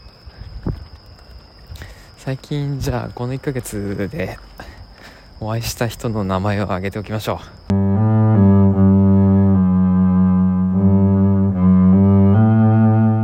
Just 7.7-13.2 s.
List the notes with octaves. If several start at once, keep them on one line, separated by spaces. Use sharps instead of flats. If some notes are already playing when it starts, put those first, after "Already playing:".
Already playing: G2
A2
G2
G2
F#2
G2
F#2
G2
A2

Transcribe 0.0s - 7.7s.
最近じゃあこの1ヶ月で お会いした人の名前を挙げておきましょ